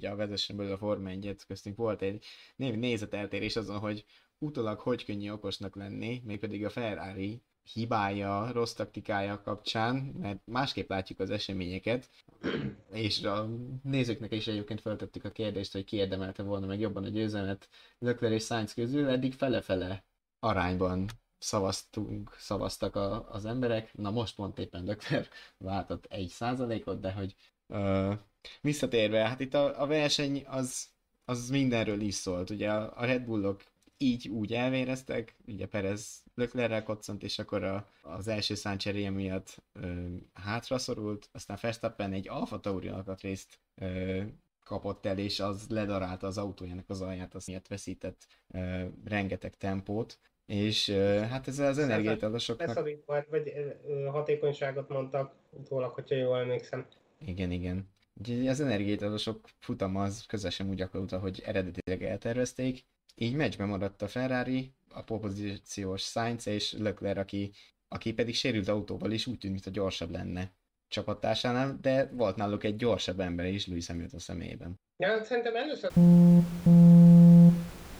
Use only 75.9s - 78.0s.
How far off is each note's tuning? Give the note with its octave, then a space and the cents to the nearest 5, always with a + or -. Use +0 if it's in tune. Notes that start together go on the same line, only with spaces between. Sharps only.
F3 -10
F3 -35